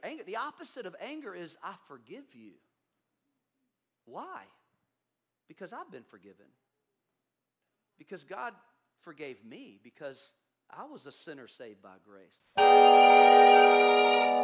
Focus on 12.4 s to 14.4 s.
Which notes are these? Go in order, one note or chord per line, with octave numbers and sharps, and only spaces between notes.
G#3 B3 G#4 A#4 D5 G5